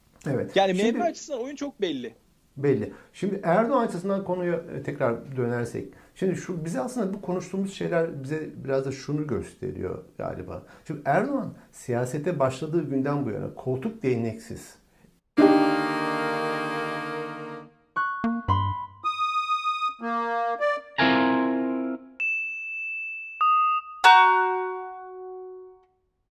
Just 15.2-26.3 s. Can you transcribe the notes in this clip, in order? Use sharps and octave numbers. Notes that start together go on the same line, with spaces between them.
D3 D#3 A#3 D4 D#4 G4
C#6 F#6
A#3
G2 B5 C6
D#6
A#3
D5
C4 E4 F4 A#4 G#5 A#5
E7
D#6
F#4 A#5 F#6 G6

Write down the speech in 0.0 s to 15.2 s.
Evet. Yani Şimdi, MHP açısından oyun çok belli. Belli. Şimdi Erdoğan açısından konuya tekrar dönersek. Şimdi şu bize aslında bu konuştuğumuz şeyler bize biraz da şunu gösteriyor galiba. Şimdi Erdoğan siyasete başladığı günden bu yana koltuk değneksiz